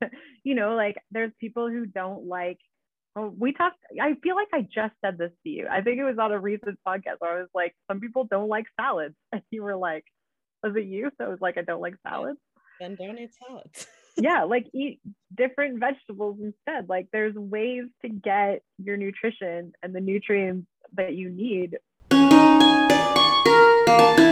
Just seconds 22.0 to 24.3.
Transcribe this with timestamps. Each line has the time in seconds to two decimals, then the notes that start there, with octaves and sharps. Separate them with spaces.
22.11 C#4
22.31 D#4
22.60 G#5
22.90 D5
23.16 C#6
23.45 A#4
23.87 A#3
23.99 A5
24.17 E4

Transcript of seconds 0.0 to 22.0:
you know, like there's people who don't like, well, we talked, I feel like I just said this to you. I think it was on a recent podcast where I was like, some people don't like salads. And you were like, was it you? So it was like, I don't like salads. Then don't eat salads. yeah, like eat different vegetables instead. Like there's ways to get your nutrition and the nutrients that you need